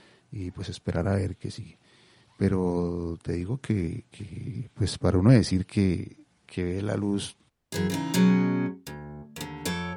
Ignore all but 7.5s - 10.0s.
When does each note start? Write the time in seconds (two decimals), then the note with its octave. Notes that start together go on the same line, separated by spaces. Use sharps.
7.72 F#2 E3 G#4
7.90 C#3 E3 D#4
8.14 B2 F#3 G#3 C#4
8.87 D2
9.36 D#2 D3
9.65 F2 A4 C#5 G5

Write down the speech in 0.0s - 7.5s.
y pues esperar a ver qué sigue pero te digo que, pues para uno decir que, que ve la luz